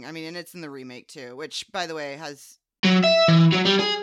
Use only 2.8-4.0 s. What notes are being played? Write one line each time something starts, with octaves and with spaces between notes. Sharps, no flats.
F#3
E5
E3
F#3
G3
G#4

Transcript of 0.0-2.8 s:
I mean, and it's in the remake too, which by the way has